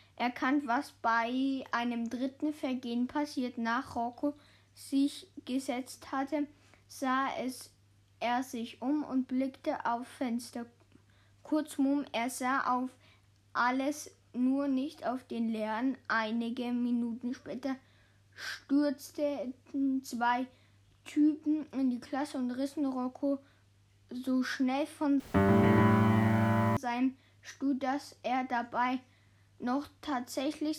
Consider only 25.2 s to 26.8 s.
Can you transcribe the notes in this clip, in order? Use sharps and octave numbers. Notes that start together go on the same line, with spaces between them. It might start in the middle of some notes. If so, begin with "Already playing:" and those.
G2
A2
A2
A2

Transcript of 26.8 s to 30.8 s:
seinem Stuhl, dass er dabei noch tatsächlich